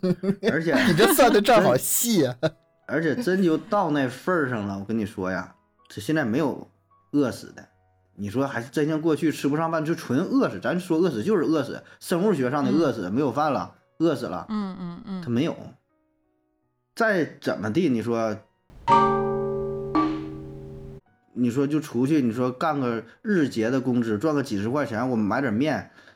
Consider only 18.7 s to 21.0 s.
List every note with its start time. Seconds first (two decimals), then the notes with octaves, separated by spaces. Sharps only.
18.88 C#3 A3 G4 A#5 D6
19.95 D#4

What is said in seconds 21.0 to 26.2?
你说就出去，你说干个日结的工资，赚个几十块钱，我买点面，